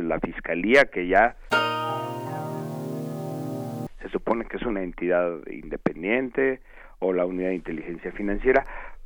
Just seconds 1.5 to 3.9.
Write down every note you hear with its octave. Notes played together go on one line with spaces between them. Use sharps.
A#2 D#4 A#4 D#5
C3
D#3